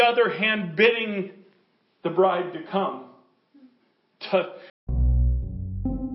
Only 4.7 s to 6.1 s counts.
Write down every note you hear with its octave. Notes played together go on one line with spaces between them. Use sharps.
B1
F#1
C4